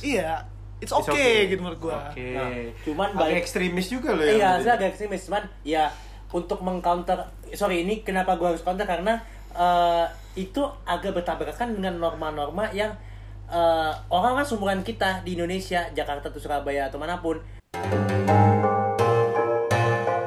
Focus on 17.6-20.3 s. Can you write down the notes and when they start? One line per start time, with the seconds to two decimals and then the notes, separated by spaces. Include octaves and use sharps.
17.74 F2
17.83 G2
17.91 G#2 D4 G#4 C5
18.09 G2
18.27 G#2 A#4 D#5 G5 A#5
18.63 G#4 C5 G5 C6
18.99 A#2 G4 A#4 F5 G#5 C6
19.35 F4 A#4 D5 G#5 C6
19.71 A#2 C5 F5 G#5 C6
20.07 C5 F5 G#5 C6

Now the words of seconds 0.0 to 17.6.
iya it's It's okay, okay. gitu menurut gua Oke. Nah, cuman Agak balik- ekstremis juga loh ya. Iya, saya agak ekstremis, cuman ya untuk mengcounter sorry ini kenapa gua harus counter karena eh, itu agak bertabrakan dengan norma-norma yang eh, orang-orang seumuran kita di Indonesia, Jakarta atau Surabaya atau mana pun